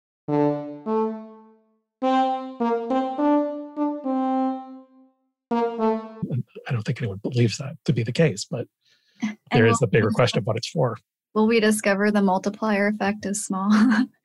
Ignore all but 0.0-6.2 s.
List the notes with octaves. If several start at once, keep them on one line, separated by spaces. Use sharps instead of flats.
D3
A3
C4
A#3
C4
D4
D4
C4
A#3
A3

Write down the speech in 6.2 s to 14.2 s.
And I don't think anyone believes that to be the case, but there is the bigger question of what it's for. Will we discover the multiplier effect is small?